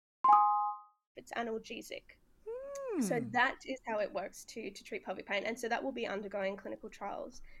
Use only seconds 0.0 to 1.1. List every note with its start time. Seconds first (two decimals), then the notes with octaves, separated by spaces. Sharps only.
0.24 C6
0.29 G#5
0.33 D#6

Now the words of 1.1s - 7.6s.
It's analgesic. Mm. So that is how it works to to treat pelvic pain, and so that will be undergoing clinical trials